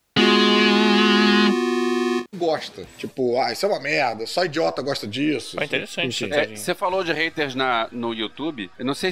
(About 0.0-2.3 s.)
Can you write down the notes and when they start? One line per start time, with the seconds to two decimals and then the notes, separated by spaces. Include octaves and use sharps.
0.17 G#3 B3 F4 F#4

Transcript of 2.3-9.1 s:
gosta. Tipo, ah, isso é uma merda, só idiota gosta disso. Ah, interessante. Enfim. É, você falou de haters na, no YouTube. Eu não sei